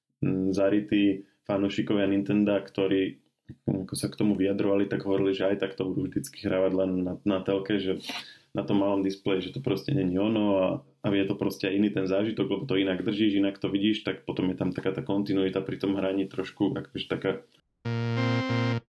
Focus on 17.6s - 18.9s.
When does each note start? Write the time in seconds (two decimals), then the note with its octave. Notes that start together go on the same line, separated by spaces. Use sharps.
17.85 A#2
18.17 C4
18.49 A#2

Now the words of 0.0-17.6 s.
zarytí fanúšikovia Nintendo, ktorí ako sa k tomu vyjadrovali, tak hovorili, že aj tak to budú vždycky hrávať len na, na telke, že na tom malom displeji, že to proste není ono a, a je to proste aj iný ten zážitok, lebo to inak držíš, inak to vidíš, tak potom je tam taká tá kontinuita pri tom hraní trošku akože taká,